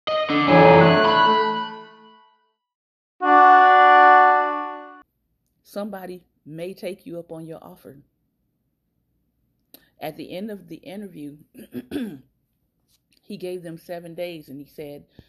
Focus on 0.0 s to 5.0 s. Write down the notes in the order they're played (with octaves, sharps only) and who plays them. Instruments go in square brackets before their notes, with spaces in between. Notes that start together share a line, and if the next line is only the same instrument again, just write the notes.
[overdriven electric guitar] D#5
D3
[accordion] F2 F#3 G#5 [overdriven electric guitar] E3 D4
[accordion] A3 F#6
[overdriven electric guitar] B5
[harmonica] D4 F#4